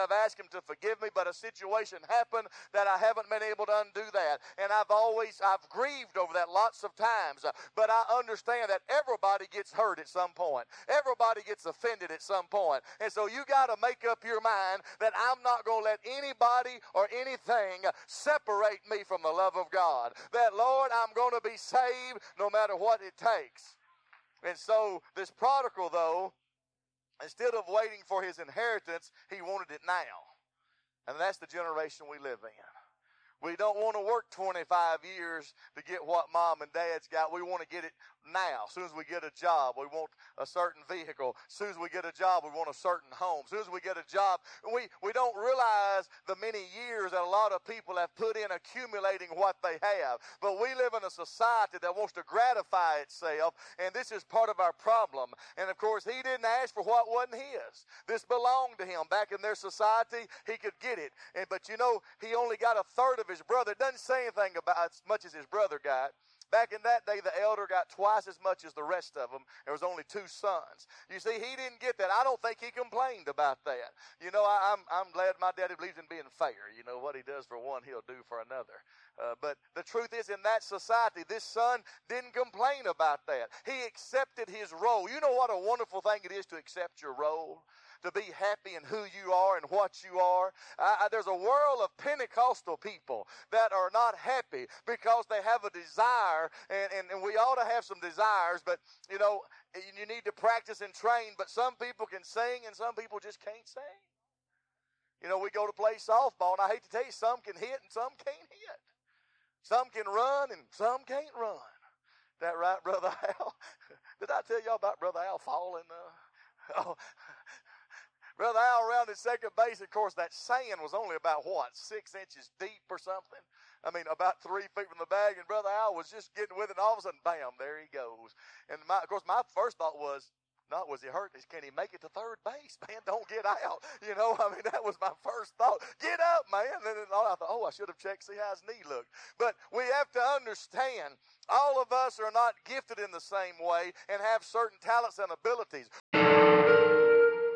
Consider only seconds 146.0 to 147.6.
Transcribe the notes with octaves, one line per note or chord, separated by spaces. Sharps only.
D4 D#4 A4
A#4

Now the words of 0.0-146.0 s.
I've asked him to forgive me, but a situation happened that I haven't been able to undo that. And I've always, I've grieved over that lots of times. Uh, but I understand that everybody gets hurt at some point. Everybody gets offended at some point. And so you got to make up your mind that I'm not going to let anybody or anything separate me from the love of God. That, Lord, I'm going to be saved no matter what it takes. And so this prodigal, though, instead of waiting for his inheritance, he wanted it now. And that's the generation we live in. We don't want to work 25 years to get what mom and dad's got. We want to get it now. As soon as we get a job, we want a certain vehicle. As soon as we get a job, we want a certain home. As soon as we get a job, we, we don't realize the many years that a lot of people have put in accumulating what they have. But we live in a society that wants to gratify itself, and this is part of our problem. And of course, he didn't ask for what wasn't his. This belonged to him. Back in their society, he could get it. And but you know, he only got a third of his brother. It doesn't say anything about as much as his brother got. Back in that day, the elder got twice as much as the rest of them. There was only two sons. You see, he didn't get that. I don't think he complained about that. You know, I, am I'm, I'm glad my daddy believes in being fair. You know, what he does for one, he'll do for another. Uh, but the truth is, in that society, this son didn't complain about that. He accepted his role. You know what a wonderful thing it is to accept your role? To be happy in who you are and what you are. Uh, there's a world of Pentecostal people that are not happy because they have a desire, and, and, and we ought to have some desires, but you know, you need to practice and train. But some people can sing and some people just can't sing. You know, we go to play softball, and I hate to tell you, some can hit and some can't hit. Some can run and some can't run. That right, Brother Al? Did I tell y'all about Brother Al falling? Uh, oh, Brother Al rounded second base. Of course, that sand was only about what, six inches deep or something? I mean, about three feet from the bag. And Brother Al was just getting with it. And all of a sudden, bam, there he goes. And my, of course, my first thought was, not was he hurt. Can he make it to third base? Man, don't get out. You know, I mean, that was my first thought. Get up, man. And then I thought, oh, I should have checked, see how his knee looked. But we have to understand all of us are not gifted in the same way and have certain talents and abilities.